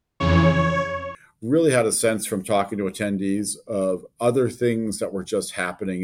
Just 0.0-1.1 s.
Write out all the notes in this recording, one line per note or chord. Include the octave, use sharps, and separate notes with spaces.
F2 C#3 E3 C#5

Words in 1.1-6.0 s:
Really had a sense from talking to attendees of other things that were just happening